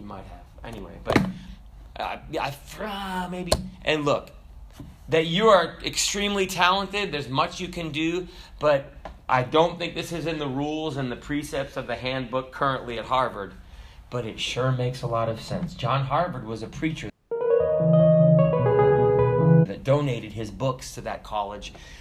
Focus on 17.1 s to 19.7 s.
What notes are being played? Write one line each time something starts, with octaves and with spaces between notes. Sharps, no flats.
A#4
B4
C#5
D#2 D#5
C#3 E3
D#5
D#2 C#5
C#3 E3
C#2 C#5
B4
B2
G#4
C#2 G#4
B2
D#2 B4
C#3 E3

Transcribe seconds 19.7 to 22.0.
that donated his books to that college.